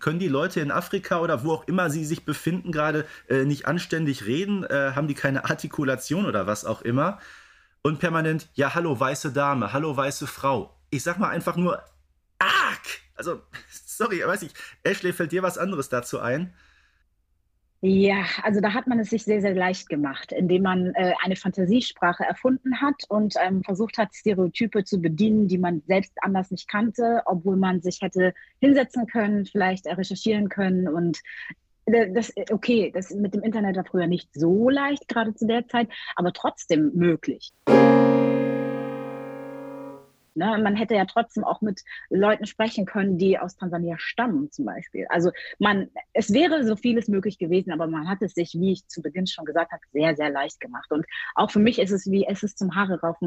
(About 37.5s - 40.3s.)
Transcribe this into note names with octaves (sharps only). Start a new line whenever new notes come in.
C#3 A#3 C4 G#4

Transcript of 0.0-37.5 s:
Können die Leute in Afrika oder wo auch immer sie sich befinden gerade äh, nicht anständig reden? Äh, haben die keine Artikulation oder was auch immer? Und permanent, ja, hallo weiße Dame, hallo weiße Frau. Ich sag mal einfach nur, arg! Also, sorry, weiß ich, Ashley, fällt dir was anderes dazu ein? Ja, also da hat man es sich sehr, sehr leicht gemacht, indem man äh, eine Fantasiesprache erfunden hat und ähm, versucht hat, Stereotype zu bedienen, die man selbst anders nicht kannte, obwohl man sich hätte hinsetzen können, vielleicht recherchieren können und das, äh, okay, das mit dem Internet war früher nicht so leicht, gerade zu der Zeit, aber trotzdem möglich.